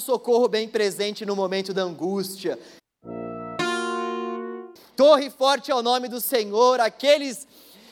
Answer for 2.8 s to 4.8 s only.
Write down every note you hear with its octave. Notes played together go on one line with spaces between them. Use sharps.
A#1 A#3 E5
A#3 F4 F#4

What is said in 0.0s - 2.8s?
socorro bem presente no momento da angústia.